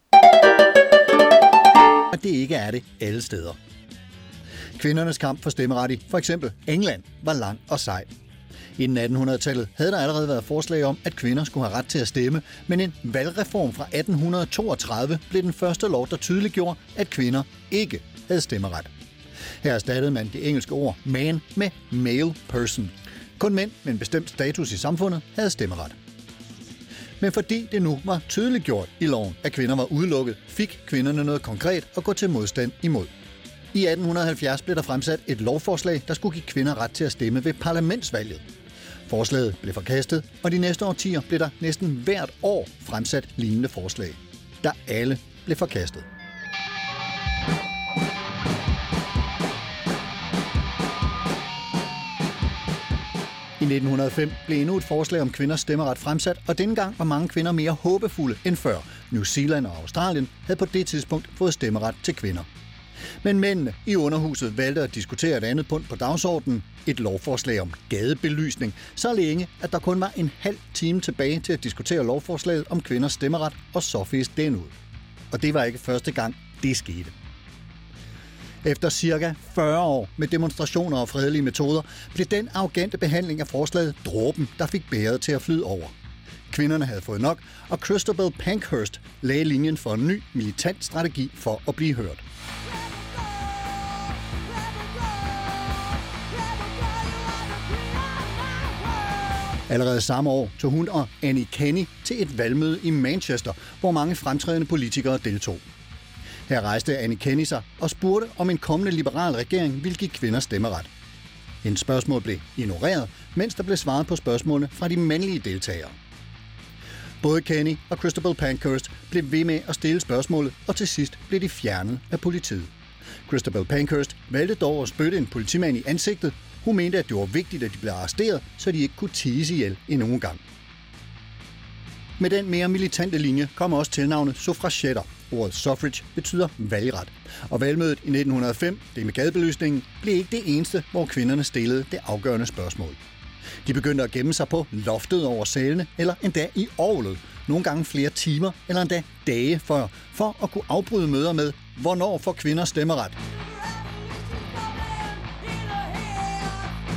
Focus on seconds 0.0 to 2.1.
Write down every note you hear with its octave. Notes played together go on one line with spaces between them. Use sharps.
G5
F5
E5
E4 G4 A#4 D5
D5
C#5
D5
D4 A4 C#5
D5
E5
G5
A5
G5
D4 A4 A#5